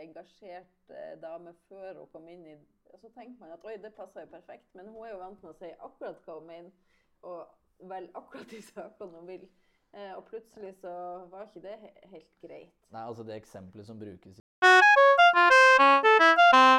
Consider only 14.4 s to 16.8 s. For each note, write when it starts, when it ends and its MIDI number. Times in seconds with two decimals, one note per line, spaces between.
14.63 14.78 66
14.82 14.94 80
14.96 15.13 73
15.18 15.28 77
15.35 15.48 65
15.50 15.74 72
15.79 15.96 61
16.04 16.19 69
16.20 16.31 64
16.37 16.51 77
16.53 16.76 60